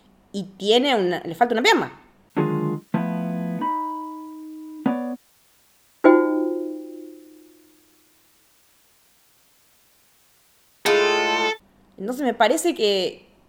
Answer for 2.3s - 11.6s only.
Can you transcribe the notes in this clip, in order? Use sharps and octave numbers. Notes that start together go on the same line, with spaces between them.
D3 D#3 F#3 G#3 F4 G#4
F3 A3 B3 E4
D#4 B5
B3 C#5 D5
D#4 F4 F#4 C5 D#5 G5
A2 G#3 F4 A4